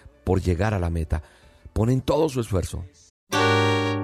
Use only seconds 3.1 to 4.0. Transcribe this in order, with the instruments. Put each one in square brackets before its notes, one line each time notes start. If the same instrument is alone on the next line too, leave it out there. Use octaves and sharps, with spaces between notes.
[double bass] G#2 [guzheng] D4 F#4 G4 [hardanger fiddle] A#4 C#5